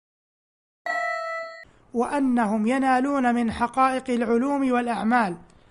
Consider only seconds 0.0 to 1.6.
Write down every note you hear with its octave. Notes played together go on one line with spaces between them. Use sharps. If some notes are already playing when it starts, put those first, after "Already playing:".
E5 F5 A#6 B6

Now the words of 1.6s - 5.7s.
وأنهم ينالون من حقائق العلوم والأعمال